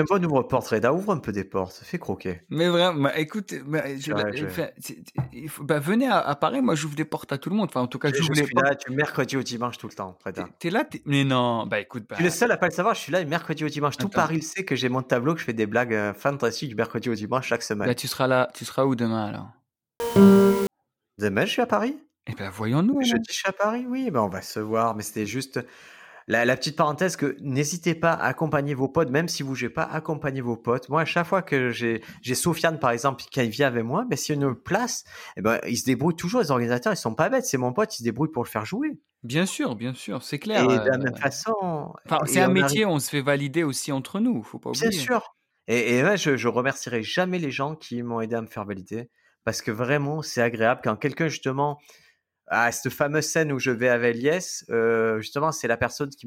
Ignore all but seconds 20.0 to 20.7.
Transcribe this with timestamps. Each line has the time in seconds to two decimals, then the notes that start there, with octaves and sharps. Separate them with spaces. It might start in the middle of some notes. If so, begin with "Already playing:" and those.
Already playing: A#3
20.16 G3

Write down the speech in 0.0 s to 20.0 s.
es un bon ouvre-porte, Reda, ouvre un peu des portes, fais croquer. Mais vraiment, bah, écoute, bah, je, je- enfin, c'est- il faut- bah, venez à, à Paris, moi j'ouvre des portes à tout le monde. Enfin, en tout cas, Je, je les suis portes. là du mercredi au dimanche tout le temps, Reda. T'es- là, t'es- mais non, bah écoute, Je suis le seul à pas le savoir, je suis là le mercredi au dimanche. Tout. Paris sait que j'ai mon tableau, que je fais des blagues euh, fantastiques du mercredi au dimanche chaque semaine. bah, tu seras là, tu seras où demain alors?